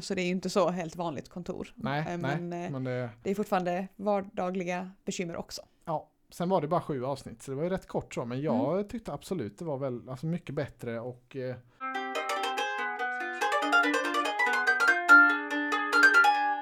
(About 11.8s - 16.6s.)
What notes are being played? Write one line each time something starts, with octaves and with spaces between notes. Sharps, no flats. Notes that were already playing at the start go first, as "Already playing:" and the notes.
Already playing: C4
G4
C4 D#5
D5
G4
C5
G#4 C5
B3
B3
F4
G#4 C5
D5
D4 D#5
F5
D4 B4
C5
F4 C5
D5
G#4 D#5
B5
B3
C6
B3 G6
F6
F4 G6
D4 F6
G#4
D4
G#4
D4 F6
G6
G4 F6
G#5
D4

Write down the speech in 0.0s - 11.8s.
så det är ju inte så helt vanligt kontor. Nej, Eh, nej, Men eh, men det, det är fortfarande vardagliga bekymmer också. ja, sen var det bara sju avsnitt så det var ju rätt kort så men jag Mm. tyckte absolut det var väl alltså mycket bättre och eh,